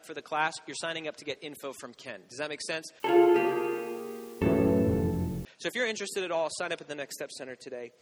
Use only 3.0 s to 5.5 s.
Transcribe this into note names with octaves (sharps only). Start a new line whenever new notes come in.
F4 G#4 A4
A#3 G4 G#4
F#2 A2 E3 A4
F1